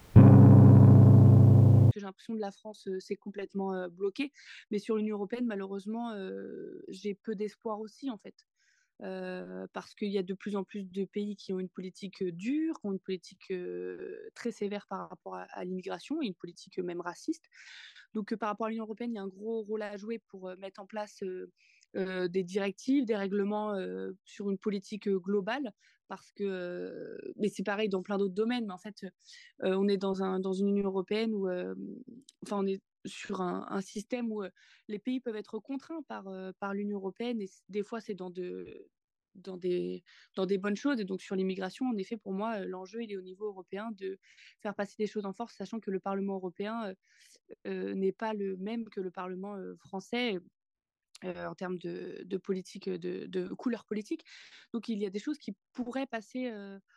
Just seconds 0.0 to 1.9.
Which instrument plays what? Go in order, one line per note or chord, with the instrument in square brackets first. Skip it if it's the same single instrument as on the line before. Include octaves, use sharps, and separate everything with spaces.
[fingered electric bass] G#2 C3 G3 C#4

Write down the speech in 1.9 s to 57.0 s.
que j'ai l'impression que la France, euh, c'est complètement euh, bloqué. Mais sur l'Union européenne, malheureusement, j'ai peu d'espoir aussi, en fait. Parce qu'il y a de plus en plus de pays qui ont une politique dure, qui ont une politique très sévère par rapport à, l'immigration et une politique même raciste. Donc par rapport à l'Union européenne, il y a un gros rôle à jouer pour mettre en place des directives, des règlements sur une politique globale parce que, mais c'est pareil dans plein d'autres domaines, mais en fait, on est dans, un, dans une Union européenne où, enfin, on est sur un, système où les pays peuvent être contraints par, par l'Union européenne et des fois, c'est dans de, dans des, dans des bonnes choses. Et donc, sur l'immigration, en effet, pour moi, l'enjeu, il est au niveau européen de faire passer des choses en force, sachant que le Parlement européen n'est pas le même que le Parlement français. Euh, en termes de, politique, de, couleur politique. Donc il y a des choses qui pourraient passer euh,